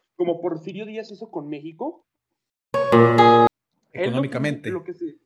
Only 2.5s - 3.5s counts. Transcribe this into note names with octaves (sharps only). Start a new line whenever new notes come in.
C#5
A#2
G#4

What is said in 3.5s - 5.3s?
Económicamente. Lo que,